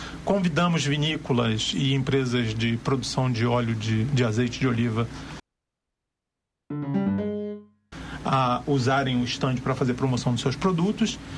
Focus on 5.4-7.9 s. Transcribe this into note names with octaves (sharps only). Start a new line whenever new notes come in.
D3
C#3
G3
G2
G#3